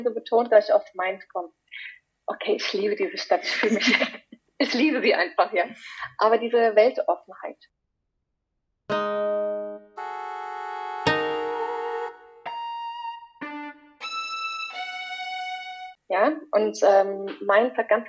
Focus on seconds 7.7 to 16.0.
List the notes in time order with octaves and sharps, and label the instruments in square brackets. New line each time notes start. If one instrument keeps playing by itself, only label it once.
[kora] G#3 D#4
[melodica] F#4 G#4 A4
[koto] D#4 [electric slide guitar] A#4
[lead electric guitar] A#5
D4
[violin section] E6
F#5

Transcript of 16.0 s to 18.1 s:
ja. Und ähm, Mainz hat ganz